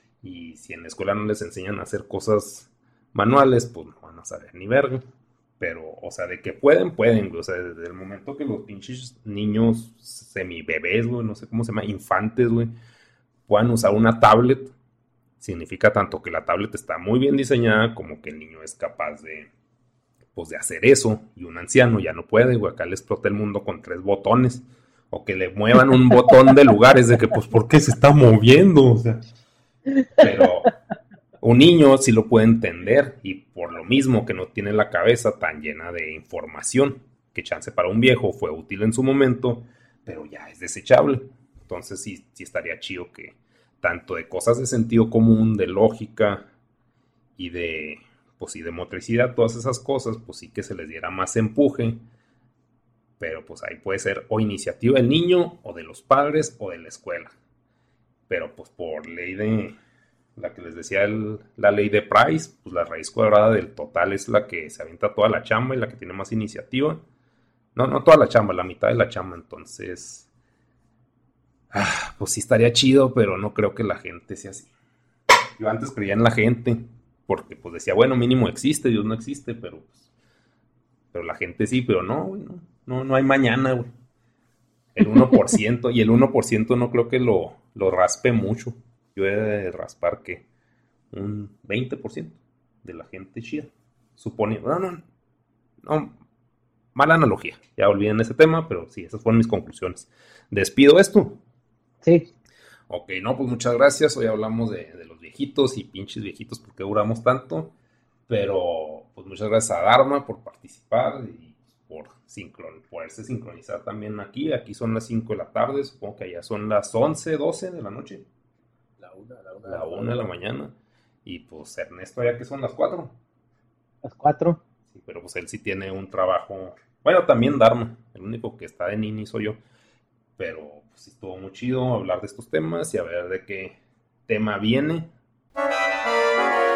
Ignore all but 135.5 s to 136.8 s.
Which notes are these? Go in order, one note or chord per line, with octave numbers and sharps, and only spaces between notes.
C#4 D4 C#5 E5
B4 E5 G5 B5 D#6 E6
A5
A#3 D5 F5 B5
C#4 F#4 G#4 B4
F4 A#4 C#5